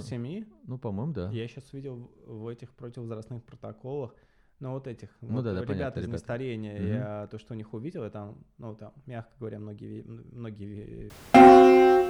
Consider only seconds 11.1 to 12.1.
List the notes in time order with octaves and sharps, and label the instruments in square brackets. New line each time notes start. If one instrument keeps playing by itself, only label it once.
[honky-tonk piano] C4 [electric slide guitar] F#4 F5